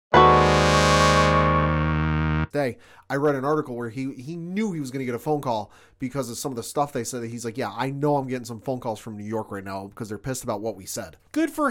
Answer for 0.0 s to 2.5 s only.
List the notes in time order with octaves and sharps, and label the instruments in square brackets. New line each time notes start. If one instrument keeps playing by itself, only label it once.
[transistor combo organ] D#2 [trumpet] G#3 [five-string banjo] F#4 A4 B4 [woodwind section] C5 D5 C#6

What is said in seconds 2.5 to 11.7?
day. I read an article where he he knew he was going to get a phone call because of some of the stuff they said. That he's like, yeah, I know I'm getting some phone calls from New York right now because they're pissed about what we said. Good for